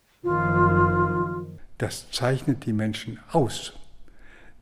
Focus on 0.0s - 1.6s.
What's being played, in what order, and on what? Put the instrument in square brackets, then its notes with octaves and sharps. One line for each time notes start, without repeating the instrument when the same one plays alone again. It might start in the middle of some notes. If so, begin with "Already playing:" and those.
[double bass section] F#1 D#3 F3 [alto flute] F4